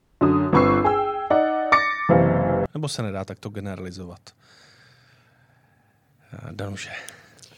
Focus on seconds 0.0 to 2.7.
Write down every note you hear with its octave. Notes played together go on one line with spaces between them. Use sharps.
F#2 D3 D#6
G1 C4 B4 C#6 E6 C7
G#4 G5 E6
D#4 D5 F#5
D6 A6 A#6 C#7
F#1 C3 E3 F5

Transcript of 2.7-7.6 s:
Nebo se nedá takto generalizovat? Eh, Danuše.